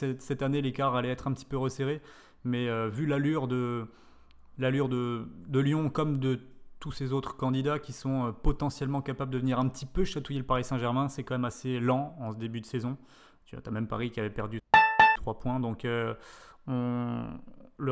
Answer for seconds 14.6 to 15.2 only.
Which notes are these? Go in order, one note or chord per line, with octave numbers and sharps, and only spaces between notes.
A5
A5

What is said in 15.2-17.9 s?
3 points. Donc euh, le